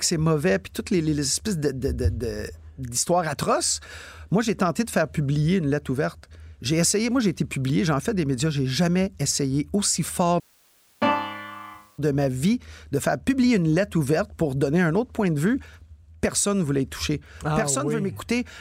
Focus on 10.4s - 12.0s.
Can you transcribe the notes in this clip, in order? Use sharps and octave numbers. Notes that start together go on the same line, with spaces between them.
G#2 D5 A5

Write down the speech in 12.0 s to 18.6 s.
de ma vie de faire publier une lettre ouverte pour donner un autre point de vue. Personne ne voulait y toucher. Ah, Personne ne oui. veut m'écouter.